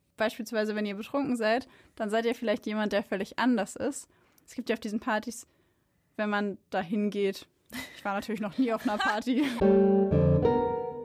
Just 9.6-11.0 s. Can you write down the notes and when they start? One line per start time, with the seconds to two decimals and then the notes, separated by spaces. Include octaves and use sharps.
9.61 G3 A3 G4 C#5
10.11 F2 D3
10.42 B3 A#4